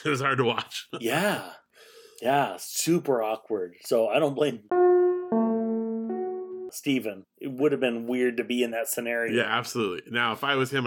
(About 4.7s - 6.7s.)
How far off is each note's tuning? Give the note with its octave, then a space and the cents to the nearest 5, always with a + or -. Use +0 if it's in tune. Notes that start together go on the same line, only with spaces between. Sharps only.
F4 +45
A3 +35
F#4 +0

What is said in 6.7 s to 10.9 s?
Steven. It would have been weird to be in that scenario. yeah, absolutely. Now, if I was him,